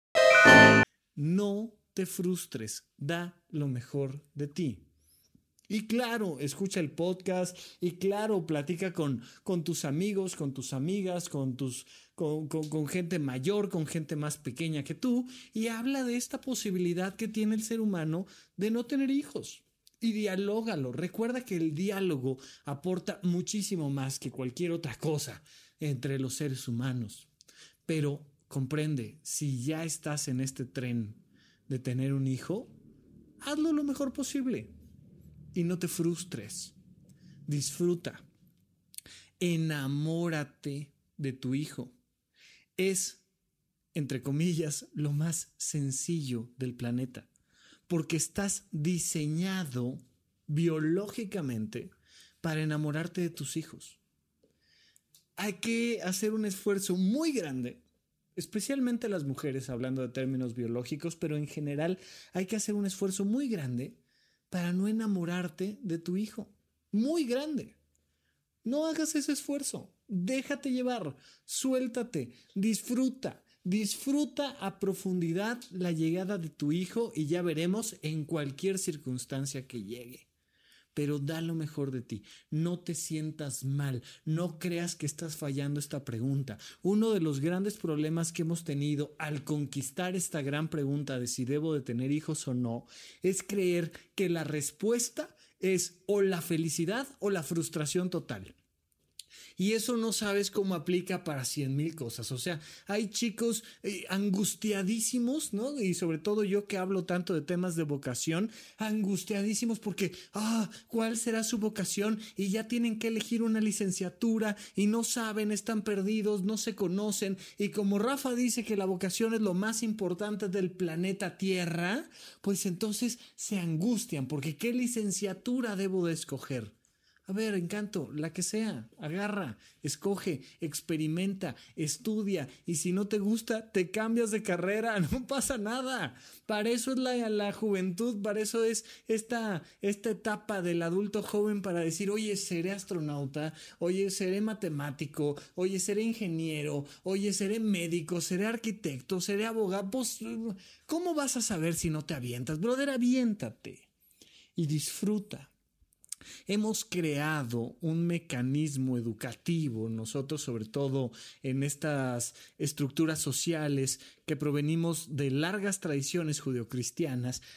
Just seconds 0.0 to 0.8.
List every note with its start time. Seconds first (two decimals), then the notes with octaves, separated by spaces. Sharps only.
0.15 C5 D#5 E5
0.30 F#6 D7
0.46 A1 C4 A5 C6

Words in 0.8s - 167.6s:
no te frustres, da lo mejor de ti. Y claro, escucha el podcast y claro, platica con, con tus amigos, con tus amigas, con, tus, con, con, gente mayor, con gente más pequeña que tú y habla de esta posibilidad que tiene el ser humano de no tener hijos. Y dialógalo. Recuerda que el diálogo aporta muchísimo más que cualquier otra cosa entre los seres humanos. Pero comprende, si ya estás en este tren de tener un hijo, hazlo lo mejor posible y no te frustres. Disfruta. Enamórate de tu hijo. Es, entre comillas, lo más sencillo del planeta, porque estás diseñado biológicamente para enamorarte de tus hijos. Hay que hacer un esfuerzo muy grande, especialmente las mujeres, hablando de términos biológicos, pero en general hay que hacer un esfuerzo muy grande para no enamorarte de tu hijo. Muy grande. No hagas ese esfuerzo. Déjate llevar, suéltate, disfruta, disfruta a profundidad la llegada de tu hijo y ya veremos en cualquier circunstancia que llegue pero da lo mejor de ti. No te sientas mal, no creas que estás fallando esta pregunta. Uno de los grandes problemas que hemos tenido al conquistar esta gran pregunta de si debo de tener hijos o no, es creer que la respuesta es o la felicidad o la frustración total. Y eso no sabes cómo aplica para cien mil cosas. O sea, hay chicos eh, angustiadísimos, ¿no? Y sobre todo yo que hablo tanto de temas de vocación, angustiadísimos porque, ah, ¿cuál será su vocación? Y ya tienen que elegir una licenciatura y no saben, están perdidos, no se conocen. Y como Rafa dice que la vocación es lo más importante del planeta Tierra, pues entonces se angustian porque ¿qué licenciatura debo de escoger? A ver, encanto, la que sea, agarra, escoge, experimenta, estudia y si no te gusta, te cambias de carrera, no pasa nada. Para eso es la, la juventud, para eso es esta, esta etapa del adulto joven para decir, oye, seré astronauta, oye, seré matemático, oye, seré ingeniero, oye, seré médico, seré arquitecto, seré abogado. Pues, ¿cómo vas a saber si no te avientas? Brother, aviéntate y disfruta. Hemos creado un mecanismo educativo, nosotros sobre todo en estas estructuras sociales que provenimos de largas tradiciones judeocristianas